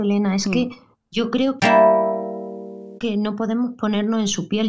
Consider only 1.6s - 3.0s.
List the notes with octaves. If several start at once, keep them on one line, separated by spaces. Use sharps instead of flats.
G3 A#3 E4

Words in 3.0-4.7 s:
que no podemos ponernos en su piel.